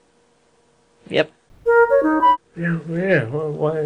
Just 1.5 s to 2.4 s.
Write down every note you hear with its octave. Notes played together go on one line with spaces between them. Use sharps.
A#4
C#5
D#4
B5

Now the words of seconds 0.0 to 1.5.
Yep.